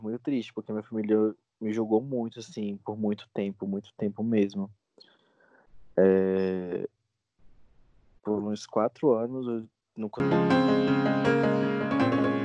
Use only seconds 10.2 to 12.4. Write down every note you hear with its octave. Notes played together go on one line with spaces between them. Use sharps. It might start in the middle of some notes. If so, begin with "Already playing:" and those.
Already playing: C#3 F3 G#3 C4
F3 G#3
C#3 C4
G#3
C#3
G#3
C#3 A#3
G#3
C#3
G#3
C#4
A#2 C4
C#4
G#3
C#4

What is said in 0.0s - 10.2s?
muito triste, porque minha família me julgou muito, assim, por muito tempo, muito tempo mesmo. É, por uns quatro anos eu não,